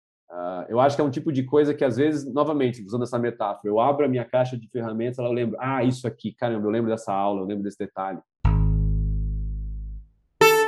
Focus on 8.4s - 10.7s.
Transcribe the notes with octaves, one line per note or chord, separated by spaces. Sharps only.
G#1
A4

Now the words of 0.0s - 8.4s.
Uh, eu acho que é um tipo de coisa que, às vezes, novamente, usando essa metáfora, eu abro a minha caixa de ferramentas, ela lembra, ah, isso aqui, caramba, eu lembro dessa aula, eu lembro desse detalhe.